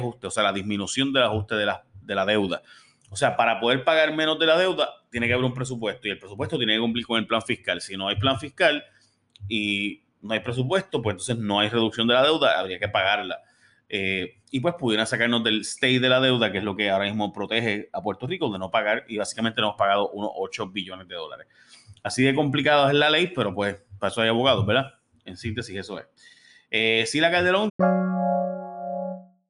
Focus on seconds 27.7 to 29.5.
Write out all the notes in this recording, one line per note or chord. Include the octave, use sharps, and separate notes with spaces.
F#3 C#5 D5 F5 G#5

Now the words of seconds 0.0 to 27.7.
ajuste, o sea, la disminución del ajuste de la, de la deuda. O sea, para poder pagar menos de la deuda, tiene que haber un presupuesto y el presupuesto tiene que cumplir con el plan fiscal. Si no hay plan fiscal y no hay presupuesto, pues entonces no hay reducción de la deuda, habría que pagarla. Eh, y pues pudieran sacarnos del stay de la deuda, que es lo que ahora mismo protege a Puerto Rico de no pagar, y básicamente hemos pagado unos 8 billones de dólares. Así de complicado es la ley, pero pues para eso hay abogados, ¿verdad? En síntesis, eso es. Eh, Sila Calderón